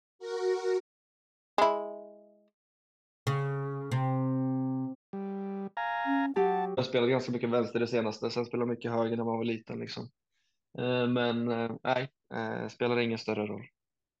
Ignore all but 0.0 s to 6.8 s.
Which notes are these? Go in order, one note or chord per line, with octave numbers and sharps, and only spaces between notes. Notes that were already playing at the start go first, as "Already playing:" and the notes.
F#4 A#4
G#3 E4
C#3
C3
G3
F5 G#5 A#5
C#4
F#3 G4 F#5 A5